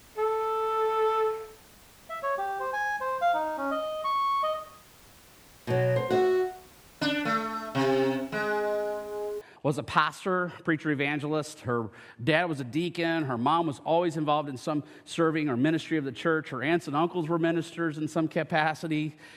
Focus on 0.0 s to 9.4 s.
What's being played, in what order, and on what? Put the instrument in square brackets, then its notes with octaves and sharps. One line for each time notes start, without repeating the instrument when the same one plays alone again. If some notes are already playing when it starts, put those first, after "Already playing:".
[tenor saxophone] A4
[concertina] E5
C#5
G4
C5
G#5
C5
F5
D#4
C#4
D#5
C#6
D#5
[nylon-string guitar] B2 F#3
C5
[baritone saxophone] F#4 [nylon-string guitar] E5 F#5
[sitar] D4
A3
C3
G#3